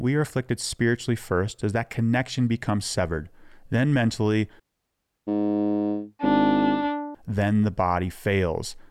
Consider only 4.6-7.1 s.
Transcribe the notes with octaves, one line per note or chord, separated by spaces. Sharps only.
G#2
G#1 D4